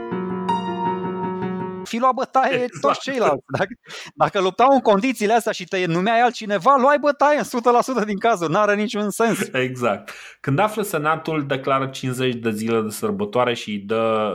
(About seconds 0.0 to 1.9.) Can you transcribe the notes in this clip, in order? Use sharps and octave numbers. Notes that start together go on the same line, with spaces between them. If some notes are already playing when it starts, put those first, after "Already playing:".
Already playing: A#3 F4 B5
F#3
F#3
F#3 A#5
F4
F#3
F#3
F#3
F#3
F#3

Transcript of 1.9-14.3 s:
fi luat bătaie exact. toți ceilalți. Dacă, dacă luptau în condițiile astea și te numeai altcineva, luai bătaie în 100% din cazul, n-are niciun sens. Exact. Când află senatul, declară 50 de zile de sărbătoare și îi dă